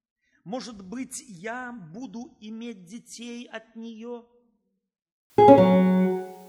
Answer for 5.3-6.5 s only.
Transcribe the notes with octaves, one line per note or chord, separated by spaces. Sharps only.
G#4
C#4
F#3